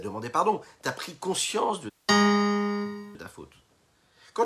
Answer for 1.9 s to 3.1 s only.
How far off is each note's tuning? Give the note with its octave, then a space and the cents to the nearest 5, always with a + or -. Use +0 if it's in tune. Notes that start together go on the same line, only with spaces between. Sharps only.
G#3 -25 A#5 +10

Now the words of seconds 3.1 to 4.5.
ta faute. Quand